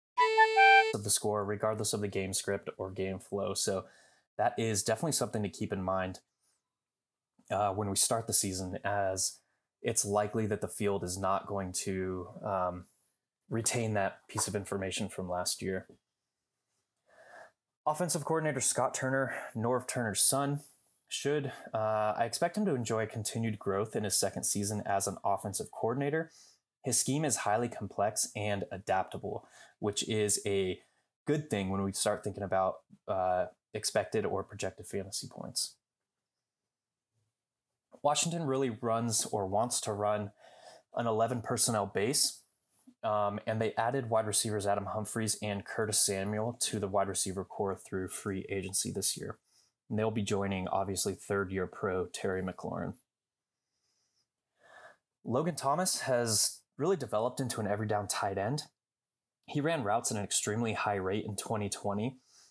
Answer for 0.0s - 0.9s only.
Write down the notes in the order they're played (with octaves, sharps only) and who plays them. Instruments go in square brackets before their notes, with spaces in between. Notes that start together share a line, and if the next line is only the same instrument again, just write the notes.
[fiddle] A4 [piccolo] B5
[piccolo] A5
G5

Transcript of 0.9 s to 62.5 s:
of the score, regardless of the game script or game flow. So that is definitely something to keep in mind uh, when we start the season, as it's likely that the field is not going to um, retain that piece of information from last year. Offensive coordinator Scott Turner, Norv Turner's son, should uh, I expect him to enjoy continued growth in his second season as an offensive coordinator. His scheme is highly complex and adaptable, which is a good thing when we start thinking about uh, expected or projected fantasy points. Washington really runs or wants to run an 11 personnel base, um, and they added wide receivers Adam Humphries and Curtis Samuel to the wide receiver corps through free agency this year. And they'll be joining, obviously, third year pro Terry McLaurin. Logan Thomas has really developed into an every down tight end. He ran routes at an extremely high rate in 2020,